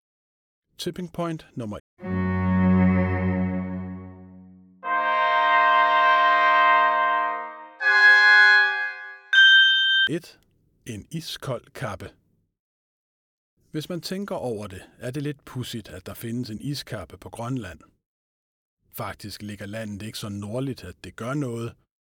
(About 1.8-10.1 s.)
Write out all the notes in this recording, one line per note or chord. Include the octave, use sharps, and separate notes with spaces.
F#2 F#3
A#3 D#4 C5 A#5
G4 C5 F#5 G#5
G6 G7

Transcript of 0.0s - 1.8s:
Tipping point nummer